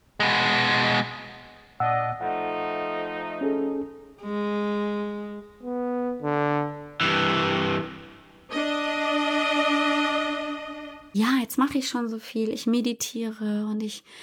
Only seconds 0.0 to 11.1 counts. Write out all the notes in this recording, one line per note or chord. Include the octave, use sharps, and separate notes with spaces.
B2 G#3
A#2 D4 D#5 F#5 E6
F3 A3 D#4 F#5
C#4 G#4 A4
G#3
B3
D3
G2 E3
D4 D#5